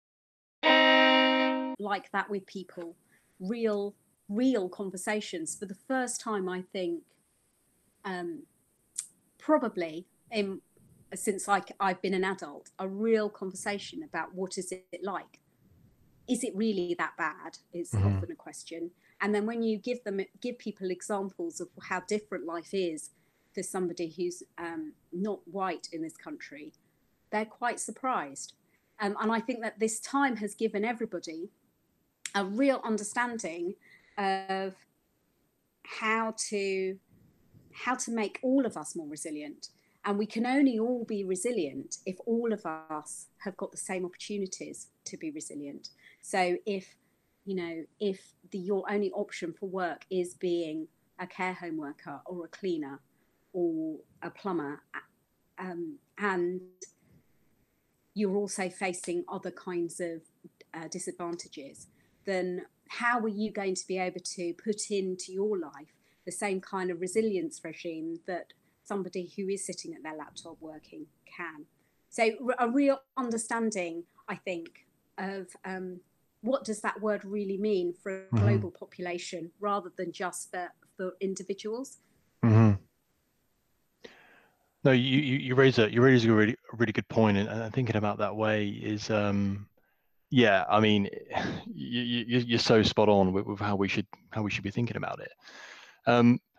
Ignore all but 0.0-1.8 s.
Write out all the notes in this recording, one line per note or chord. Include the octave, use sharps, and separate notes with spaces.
C4 D#4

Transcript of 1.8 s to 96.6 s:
like that with people, real, real conversations for the first time. I think, um, probably in since I, I've been an adult, a real conversation about what is it like. Is it really that bad? Is mm-hmm. often a question. And then when you give them give people examples of how different life is for somebody who's um, not white in this country, they're quite surprised. Um, and I think that this time has given everybody a real understanding of how to how to make all of us more resilient. And we can only all be resilient if all of us have got the same opportunities to be resilient. So if you know if the your only option for work is being a care home worker or a cleaner or a plumber, um, and you're also facing other kinds of uh, disadvantages, then how are you going to be able to put into your life the same kind of resilience regime that somebody who is sitting at their laptop working can? So, a real understanding, I think, of um, what does that word really mean for a mm-hmm. global population rather than just for, for individuals. No, you, you, raise a you raise a really really good point, and, and thinking about that way is, um, yeah, I mean, you, you you're so spot on with, with how we should how we should be thinking about it. Um,